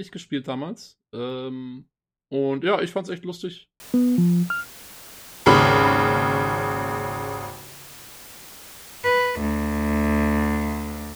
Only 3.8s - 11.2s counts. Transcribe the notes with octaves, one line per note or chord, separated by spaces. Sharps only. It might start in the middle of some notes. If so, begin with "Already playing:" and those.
B3
F3
F6
G#1 D#2 C#3 B5
B4
D2